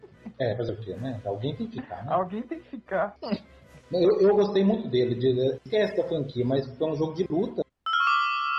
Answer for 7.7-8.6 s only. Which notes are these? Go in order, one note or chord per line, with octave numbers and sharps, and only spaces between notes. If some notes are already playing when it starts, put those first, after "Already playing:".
E6
F6
C#6
D6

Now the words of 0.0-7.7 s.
É, fazer o quê, né? Alguém tem que ficar, né? Alguém tem que ficar. Eu, eu gostei muito dele, de, esquece da franquia, mas foi um jogo de luta